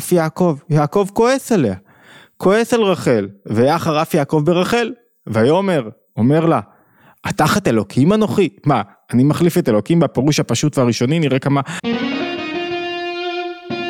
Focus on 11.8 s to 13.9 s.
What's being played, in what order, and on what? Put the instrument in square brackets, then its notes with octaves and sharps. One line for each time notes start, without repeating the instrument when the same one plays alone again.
[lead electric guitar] A#3
B3
C#4
D#4
F4
D#4
F4
F4
F4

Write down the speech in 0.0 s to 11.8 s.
אף יעקב, יעקב כועס עליה, כועס על רחל, ויחר אף יעקב ברחל, ויאמר, אומר לה, התחת אלוקים אנוכי? מה, אני מחליף את אלוקים בפירוש הפשוט והראשוני, נראה כמה